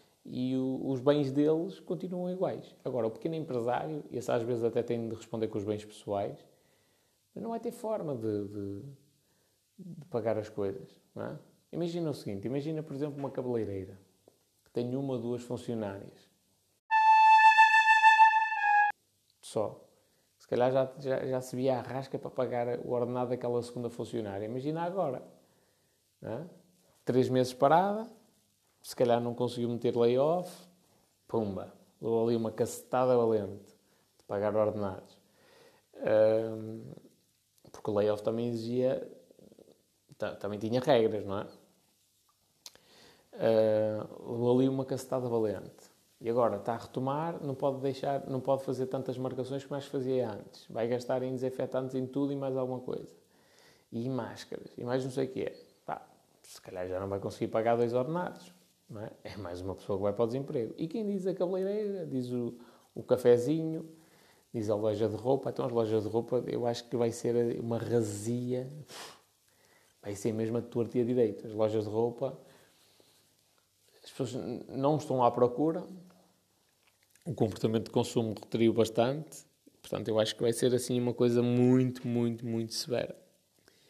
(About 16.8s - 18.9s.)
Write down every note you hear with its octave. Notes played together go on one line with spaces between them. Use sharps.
A5
G#5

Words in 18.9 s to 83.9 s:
só. Se calhar já, já, já se via a rasca para pagar o ordenado daquela segunda funcionária. Imagina agora. É? Três meses parada, se calhar não conseguiu meter layoff, pumba, levou ali uma cacetada valente de pagar ordenados. Um, porque o layoff também exigia, também tinha regras, não é? Uh, levou ali uma cacetada valente. E agora está a retomar, não pode deixar, não pode fazer tantas marcações como as fazia antes. Vai gastar em desinfetantes em tudo e mais alguma coisa. E máscaras, e mais não sei o que é. Pá, se calhar já não vai conseguir pagar dois ordenados. Não é? é mais uma pessoa que vai para o desemprego. E quem diz a cabeleireira, diz o, o cafezinho, diz a loja de roupa, então as lojas de roupa eu acho que vai ser uma razia, vai ser mesmo a torta e a direita. As lojas de roupa, as pessoas não estão à procura, o comportamento de consumo retraiu bastante, portanto eu acho que vai ser assim uma coisa muito, muito, muito severa.